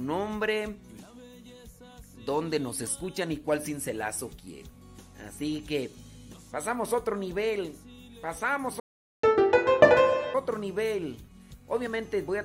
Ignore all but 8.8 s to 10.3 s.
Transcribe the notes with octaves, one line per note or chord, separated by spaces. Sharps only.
A4
G4
B4
C5
D5
B4
C5